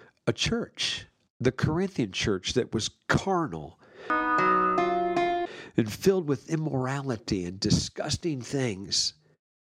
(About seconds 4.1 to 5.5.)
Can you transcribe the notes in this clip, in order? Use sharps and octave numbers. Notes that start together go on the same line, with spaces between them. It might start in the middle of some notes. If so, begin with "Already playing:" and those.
Already playing: B3 D#4
F#3
F4
F4